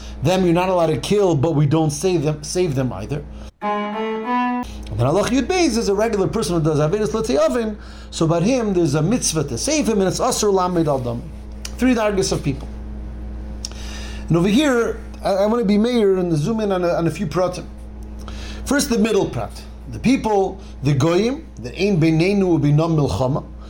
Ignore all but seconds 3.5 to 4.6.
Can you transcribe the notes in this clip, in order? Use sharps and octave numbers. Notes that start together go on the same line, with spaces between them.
G#3
A3
B3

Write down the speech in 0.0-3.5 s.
them you're not allowed to kill, but we don't save them, save them either.